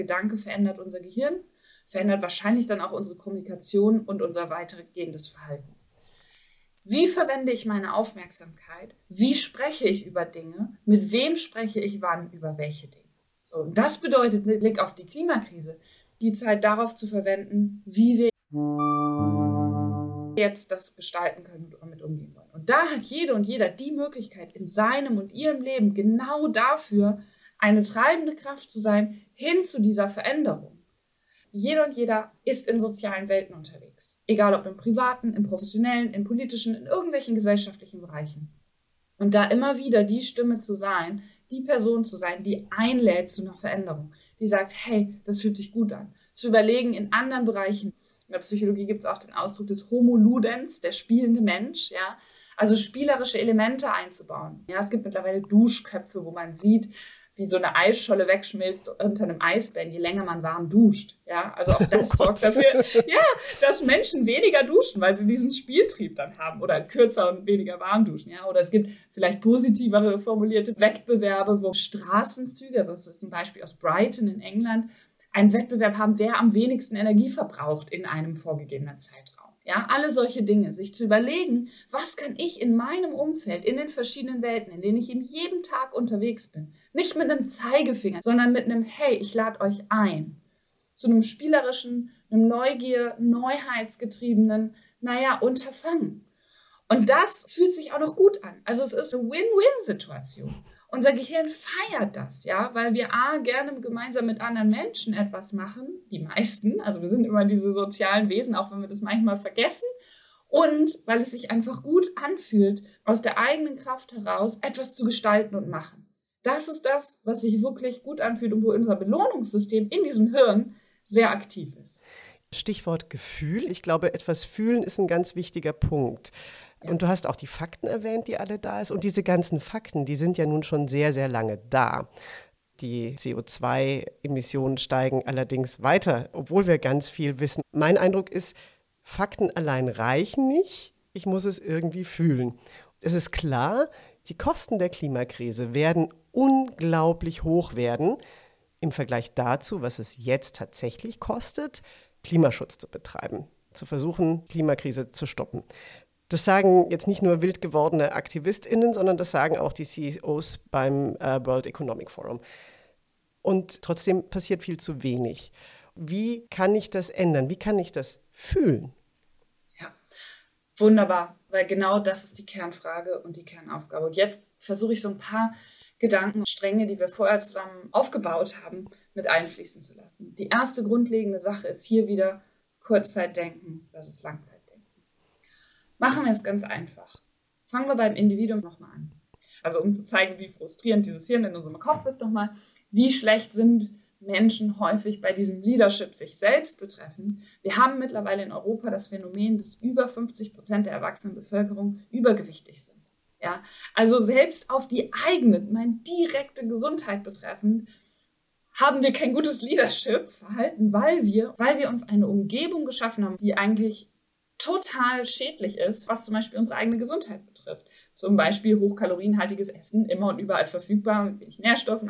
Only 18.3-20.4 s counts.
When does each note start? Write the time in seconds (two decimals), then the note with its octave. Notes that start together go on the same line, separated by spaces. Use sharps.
18.51 D3
18.78 D6
19.18 G#2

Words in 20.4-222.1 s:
jetzt das gestalten können und damit umgehen wollen. Und da hat jede und jeder die Möglichkeit, in seinem und ihrem Leben genau dafür eine treibende Kraft zu sein, hin zu dieser Veränderung. Jeder und jeder ist in sozialen Welten unterwegs. Egal ob im privaten, im professionellen, im politischen, in irgendwelchen gesellschaftlichen Bereichen. Und da immer wieder die Stimme zu sein, die Person zu sein, die einlädt zu einer Veränderung, die sagt, hey, das fühlt sich gut an. Zu überlegen in anderen Bereichen. In der Psychologie gibt es auch den Ausdruck des Homo Ludens, der spielende Mensch, ja. Also spielerische Elemente einzubauen. Ja, es gibt mittlerweile Duschköpfe, wo man sieht, wie so eine Eisscholle wegschmilzt unter einem Eisbären, je länger man warm duscht. Ja, also auch das oh sorgt dafür, ja, dass Menschen weniger duschen, weil sie diesen Spieltrieb dann haben oder kürzer und weniger warm duschen. Ja, oder es gibt vielleicht positivere formulierte Wettbewerbe, wo Straßenzüge, also das ist ein Beispiel aus Brighton in England, einen Wettbewerb haben, wer am wenigsten Energie verbraucht in einem vorgegebenen Zeitraum. Ja, alle solche Dinge, sich zu überlegen, was kann ich in meinem Umfeld, in den verschiedenen Welten, in denen ich in jedem Tag unterwegs bin, nicht mit einem Zeigefinger, sondern mit einem Hey, ich lade euch ein. Zu einem spielerischen, einem Neugier, Neuheitsgetriebenen, naja, Unterfangen. Und das fühlt sich auch noch gut an. Also es ist eine Win-Win-Situation. Unser Gehirn feiert das, ja, weil wir A, gerne gemeinsam mit anderen Menschen etwas machen, die meisten, also wir sind immer diese sozialen Wesen, auch wenn wir das manchmal vergessen, und weil es sich einfach gut anfühlt, aus der eigenen Kraft heraus etwas zu gestalten und machen. Das ist das, was sich wirklich gut anfühlt und wo unser Belohnungssystem in diesem Hirn sehr aktiv ist. Stichwort Gefühl. Ich glaube, etwas fühlen ist ein ganz wichtiger Punkt. Und du hast auch die Fakten erwähnt, die alle da ist. Und diese ganzen Fakten, die sind ja nun schon sehr, sehr lange da. Die CO2-Emissionen steigen allerdings weiter, obwohl wir ganz viel wissen. Mein Eindruck ist, Fakten allein reichen nicht. Ich muss es irgendwie fühlen. Es ist klar, die Kosten der Klimakrise werden unglaublich hoch werden, im Vergleich dazu, was es jetzt tatsächlich kostet, Klimaschutz zu betreiben, zu versuchen, Klimakrise zu stoppen. Das sagen jetzt nicht nur wild gewordene AktivistInnen, sondern das sagen auch die CEOs beim äh, World Economic Forum. Und trotzdem passiert viel zu wenig. Wie kann ich das ändern? Wie kann ich das fühlen? Wunderbar, weil genau das ist die Kernfrage und die Kernaufgabe. Und jetzt versuche ich so ein paar Gedankenstränge, die wir vorher zusammen aufgebaut haben, mit einfließen zu lassen. Die erste grundlegende Sache ist hier wieder Kurzzeitdenken versus Langzeitdenken. Machen wir es ganz einfach. Fangen wir beim Individuum nochmal an. Also um zu zeigen, wie frustrierend dieses Hirn in unserem Kopf ist, nochmal, wie schlecht sind Menschen häufig bei diesem Leadership sich selbst betreffen. Wir haben mittlerweile in Europa das Phänomen, dass über 50 Prozent der erwachsenen Bevölkerung übergewichtig sind. Ja, also selbst auf die eigene, meine direkte Gesundheit betreffend, haben wir kein gutes Leadership-Verhalten, weil wir, weil wir uns eine Umgebung geschaffen haben, die eigentlich total schädlich ist, was zum Beispiel unsere eigene Gesundheit betrifft. Zum Beispiel hochkalorienhaltiges Essen, immer und überall verfügbar, mit wenig Nährstoffen,